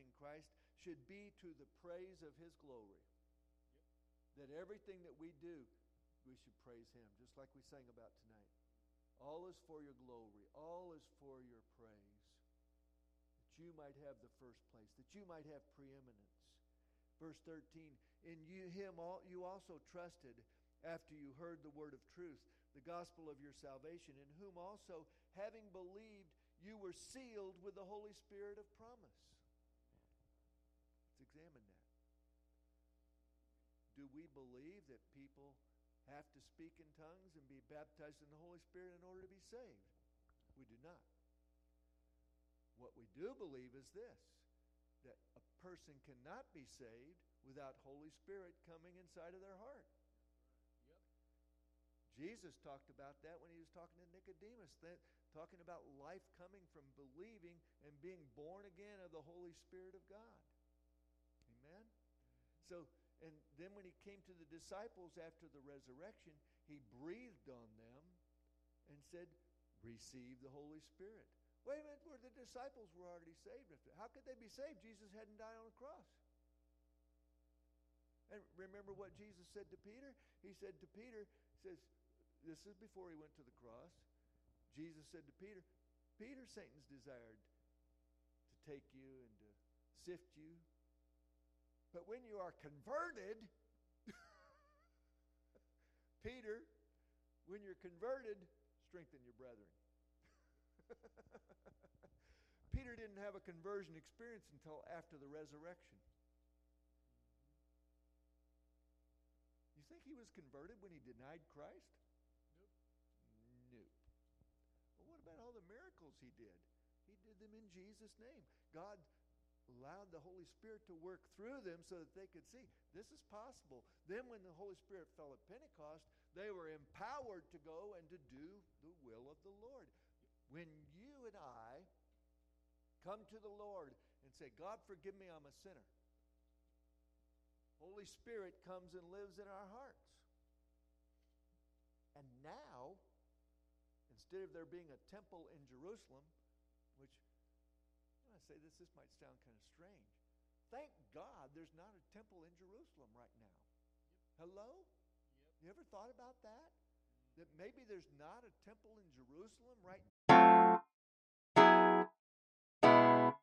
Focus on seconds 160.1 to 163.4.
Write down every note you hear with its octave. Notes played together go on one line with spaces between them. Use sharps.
F#3 A3 C4 F4
F#3 B3 E4 G#4
B2 G#3 B3 E4